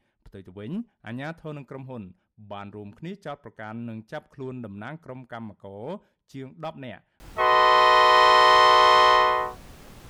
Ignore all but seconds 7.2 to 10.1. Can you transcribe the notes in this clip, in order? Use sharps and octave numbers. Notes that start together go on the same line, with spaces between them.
F#4 A4 B4 D#5 C6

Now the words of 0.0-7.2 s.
ផ្ទុយទៅវិញអាជ្ញាធរនិងក្រុមហ៊ុនបានរួមគ្នាចោទប្រកាន់និងចាប់ខ្លួនតំណាងក្រុមកម្មករ ជាង10នាក់